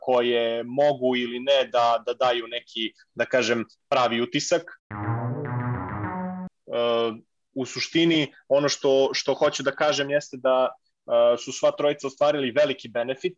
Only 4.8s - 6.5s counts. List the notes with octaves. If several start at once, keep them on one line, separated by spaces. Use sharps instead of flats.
G#2
A#2
B2
D3
B2
B2
F#2
G#2
F#3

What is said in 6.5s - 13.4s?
Uh, u suštini ono što, što hoću da kažem jeste da uh, su sva trojica ostvarili veliki benefit.